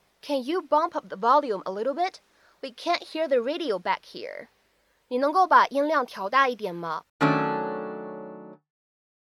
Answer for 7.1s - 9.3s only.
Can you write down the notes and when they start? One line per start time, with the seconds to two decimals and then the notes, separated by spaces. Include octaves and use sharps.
7.21 D#3 F#3 A3 C#4 D4 A4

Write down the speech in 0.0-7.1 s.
Can you bump up the volume a little bit? We can't hear the radio back here. 你能够把音量调大一点吗？